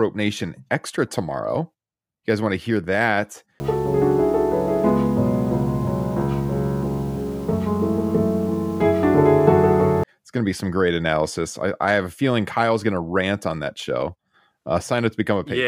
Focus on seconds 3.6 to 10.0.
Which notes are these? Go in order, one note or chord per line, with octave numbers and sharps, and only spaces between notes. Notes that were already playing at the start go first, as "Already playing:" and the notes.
Already playing: C#2
F#4 A4
C#3 F#3
G#4
D4 F#4
C#2 E4 G#4
F#4 A4
C#3 F#3 G#4 B4
E4 G#4
C#2 G#3 B3
B2 F#3
C#2
B2 F#3
C#2
C#3 F#3
C#2 G#3
C#3 F#3
F#2 A3
G#3
E3 A3
A3
F#2 A3
E3
F#2 E4 G#4
D4 F#4
D3 F#3 A4
E4 G#4
F#2 F#4 A4
F#4 A4
D3 F#3 F#4 A4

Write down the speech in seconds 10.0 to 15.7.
It's going to be some great analysis. I, I have a feeling Kyle's going to rant on that show. Uh, sign up to become a patron.